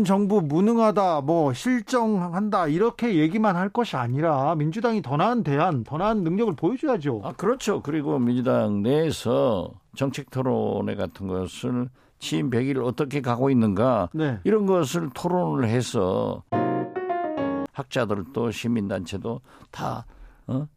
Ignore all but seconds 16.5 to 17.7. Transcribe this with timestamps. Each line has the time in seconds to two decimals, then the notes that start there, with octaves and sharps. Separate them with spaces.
16.52 C3 F#3 A#3 D#4 F4
16.96 F#4
17.09 F4
17.24 D#4
17.37 F2 D#3 G#3 C#4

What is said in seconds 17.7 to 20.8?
학자들도 시민단체도 다 어?